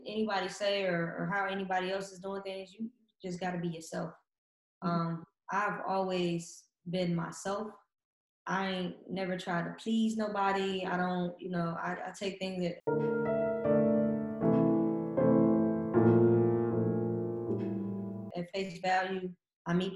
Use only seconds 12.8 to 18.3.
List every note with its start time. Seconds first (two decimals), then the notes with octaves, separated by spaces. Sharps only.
12.87 D3 A3 A#4
13.25 E5
13.64 D3 A3 D5
14.41 C3 E3 A3
15.17 C3 E3 A3 C5
15.94 A#2 F3 A3
16.70 A#2 F3 A3
17.46 A2 G3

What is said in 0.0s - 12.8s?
anybody say or, or how anybody else is doing things, you just got to be yourself. Mm-hmm. Um, I've always been myself. I ain't never tried to please nobody. I don't, you know, I, I take things at,